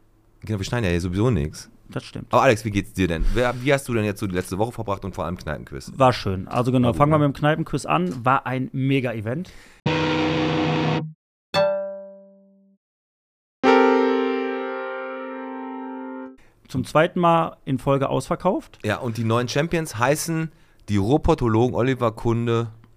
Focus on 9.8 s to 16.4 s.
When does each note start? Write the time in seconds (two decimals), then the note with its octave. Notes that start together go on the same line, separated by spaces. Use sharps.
9.87 D#3 B3
11.54 G3 A5
13.64 C4 G4 A4 A#4